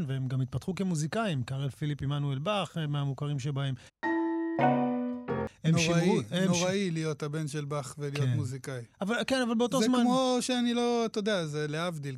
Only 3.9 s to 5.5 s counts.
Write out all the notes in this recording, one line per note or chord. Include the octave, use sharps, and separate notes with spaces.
E4 A5 A#6
C#3 B3 D#4 F#4 B4 D5
F1 A#4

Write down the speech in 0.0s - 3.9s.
והם גם התפתחו כמוזיקאים. קארל פיליפ עמנואל באך, אה, מהמוכרים שבהם.